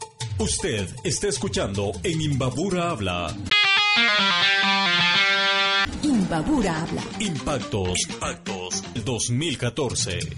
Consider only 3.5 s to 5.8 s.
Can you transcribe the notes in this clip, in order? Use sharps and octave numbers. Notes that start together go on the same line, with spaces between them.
G#4
G4
G#4
A#3
G#3
G3
F3
G3
G3
F3
F3
G3